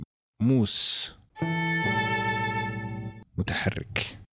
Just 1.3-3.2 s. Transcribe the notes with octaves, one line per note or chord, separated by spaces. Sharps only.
E3 A4
B1 A2 G3